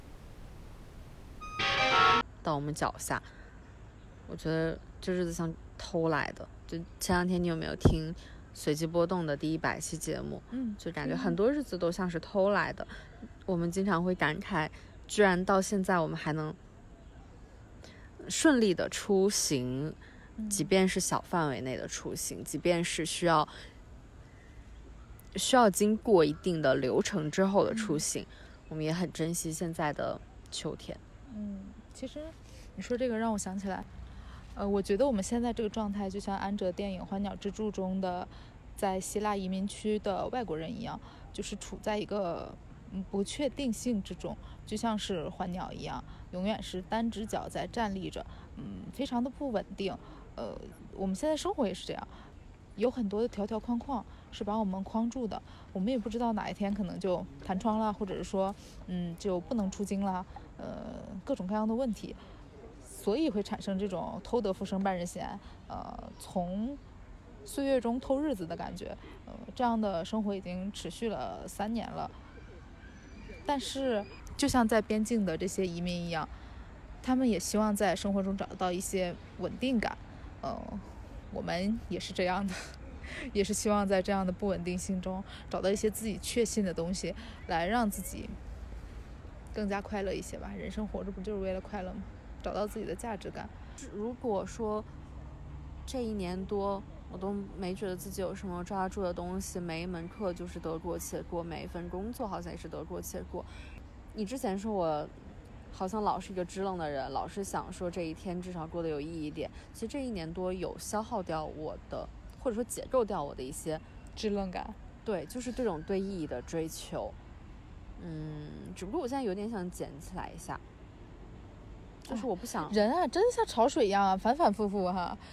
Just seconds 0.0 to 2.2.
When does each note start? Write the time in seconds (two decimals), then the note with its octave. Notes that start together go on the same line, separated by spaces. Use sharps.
1.41 D#6
1.60 C#4 G4
1.78 C4 C5 D#5 G5
1.91 A#3 E4 F#4 A4 A#4